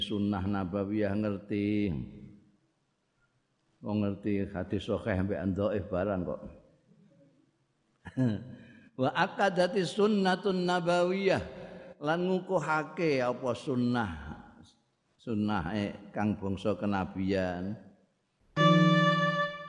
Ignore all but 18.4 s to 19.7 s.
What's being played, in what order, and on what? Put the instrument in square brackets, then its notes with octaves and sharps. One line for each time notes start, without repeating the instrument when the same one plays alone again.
[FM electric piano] D#3 F3 [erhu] D5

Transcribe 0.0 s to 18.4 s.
sunnah nabawiyah ngerti wong ngerti. Hadis sahih ambek dhaif barang kok. Wa akadati sunnatun nabawiyah. Lan ngukuhake apa sunnah? Sunnah eh, kang bangsa kenabian.